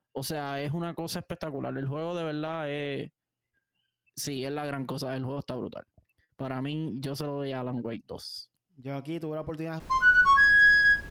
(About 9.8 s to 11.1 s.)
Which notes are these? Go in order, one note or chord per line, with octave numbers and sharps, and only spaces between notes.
C6
F#6
F#6
C#6
G#6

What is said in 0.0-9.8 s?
O sea, es una cosa espectacular. El juego de verdad es. Sí, es la gran cosa. El juego está brutal. Para mí, yo se lo doy a Alan Wake 2. Yo aquí tuve la oportunidad de